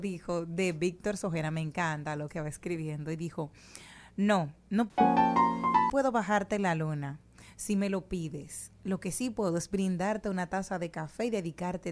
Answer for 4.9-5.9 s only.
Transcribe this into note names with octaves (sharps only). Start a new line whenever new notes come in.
F3 A#3 C#4 F#5 G#5
G5 A5
A#5 C6
C6
A5 B5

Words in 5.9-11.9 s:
puedo bajarte la luna si me lo pides. Lo que sí puedo es brindarte una taza de café y dedicarte